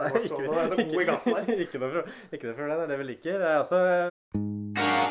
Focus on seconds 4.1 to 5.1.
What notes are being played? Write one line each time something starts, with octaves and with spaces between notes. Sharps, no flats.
G#2
D4 F#4 G#4 A#4 F5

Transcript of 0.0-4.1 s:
Ikke, er ikke, ikke noe problem. Det er det vi liker. Det er også